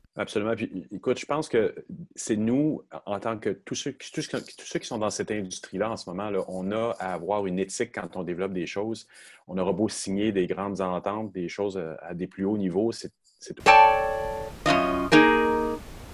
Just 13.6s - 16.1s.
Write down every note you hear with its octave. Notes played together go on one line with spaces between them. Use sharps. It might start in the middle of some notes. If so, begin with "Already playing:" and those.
A4 C#5 D5 G5 A5
F#2 C#4 F4 D#5
A#3 D#4 G#4 A#4